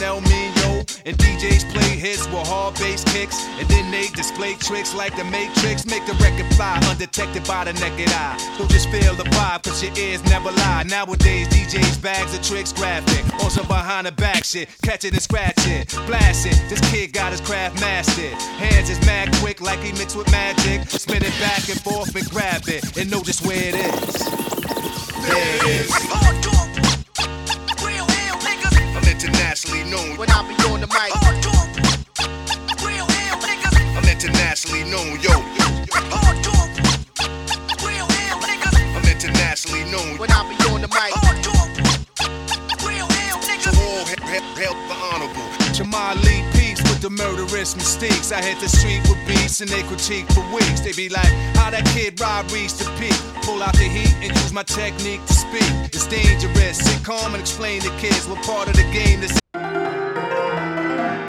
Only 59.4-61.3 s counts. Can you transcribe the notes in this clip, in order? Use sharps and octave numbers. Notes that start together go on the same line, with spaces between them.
E2 F4
G4
F4
C#3 G4
F3 A#4
C5
A#4
E2
E4
C2 E4
C4
A#3
A#2